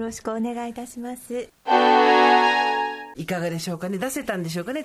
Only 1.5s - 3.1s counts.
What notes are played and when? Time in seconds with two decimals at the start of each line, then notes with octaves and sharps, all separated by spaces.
1.68 B3 D4 F#4 A4 G5 A5
2.01 G#5 A#5